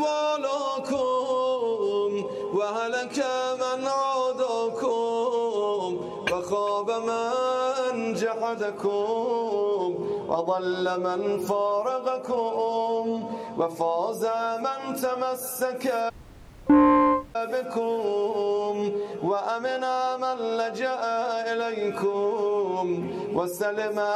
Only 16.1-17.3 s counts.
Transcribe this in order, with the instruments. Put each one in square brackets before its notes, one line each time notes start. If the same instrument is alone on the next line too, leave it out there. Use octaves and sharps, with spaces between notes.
[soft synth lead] D4 [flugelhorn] C5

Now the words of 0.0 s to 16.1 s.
والاكم وهلك من عاداكم وخاب من جحدكم وضل من فارغكم وفاز من تمسك